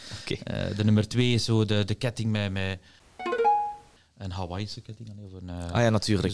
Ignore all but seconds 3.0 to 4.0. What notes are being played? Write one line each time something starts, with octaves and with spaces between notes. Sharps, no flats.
F#5
F4
B4
A#4
G#5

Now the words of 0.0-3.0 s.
Okay. de nummer 2 is zo de, de ketting met, met